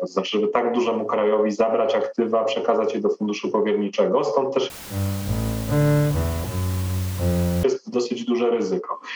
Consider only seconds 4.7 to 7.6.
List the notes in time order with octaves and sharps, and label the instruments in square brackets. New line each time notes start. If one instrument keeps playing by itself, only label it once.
[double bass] G2
A1
D3
E2
F#2
F2